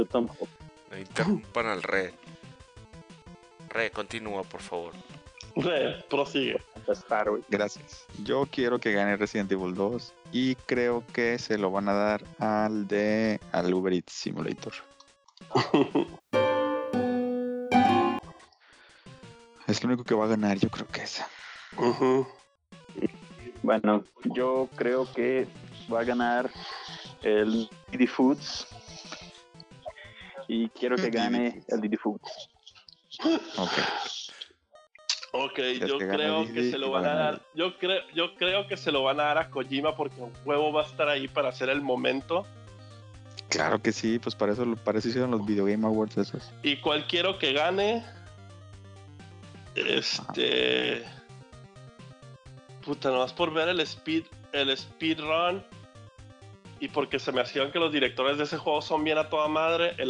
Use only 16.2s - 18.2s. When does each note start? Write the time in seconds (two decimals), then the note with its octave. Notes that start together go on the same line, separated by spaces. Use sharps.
16.33 D4 A#4 C5
16.93 B3
17.72 B3 F#5 G5
17.85 C#4 F4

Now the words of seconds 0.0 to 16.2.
tampoco. No interrumpan al re. Re, continúa, por favor. Re, prosigue. Estar. Gracias. Yo quiero que gane Resident Evil 2 y creo que se lo van a dar al de al Uber Eats Simulator.